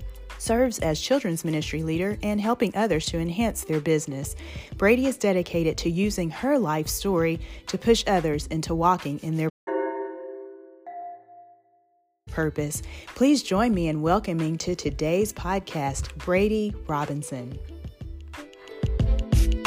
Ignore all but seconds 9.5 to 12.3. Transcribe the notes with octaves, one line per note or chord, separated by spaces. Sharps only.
E4 F#4 G4 C5 E5
F5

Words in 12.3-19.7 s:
purpose. Please join me in welcoming to today's podcast, Bradye Robinson.